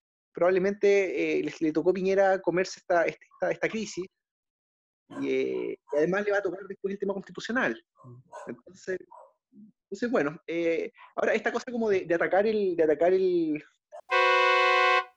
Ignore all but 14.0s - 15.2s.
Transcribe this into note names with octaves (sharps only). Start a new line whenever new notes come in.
F#4 B4 C5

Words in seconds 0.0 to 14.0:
probablemente eh, le tocó Piñera comerse esta, esta, esta crisis eh, y, además le va a tocar después el tema constitucional. Entonces, entonces bueno, eh, ahora esta cosa como de, atacar el, de atacar el,